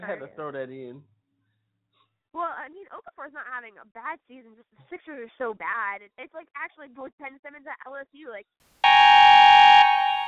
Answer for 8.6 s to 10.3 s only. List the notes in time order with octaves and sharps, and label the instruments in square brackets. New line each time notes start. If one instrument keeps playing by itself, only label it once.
[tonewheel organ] G5 G#5 A#5 C#6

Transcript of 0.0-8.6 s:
had to throw that in. Well, I mean, Okafor's not having a bad season. Just the Sixers are so bad. It, it's like actually with Ben Simmons at LSU, like